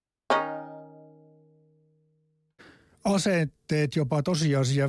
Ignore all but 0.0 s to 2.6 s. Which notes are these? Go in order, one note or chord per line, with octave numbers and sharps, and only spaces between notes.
D#3 C#4 D#4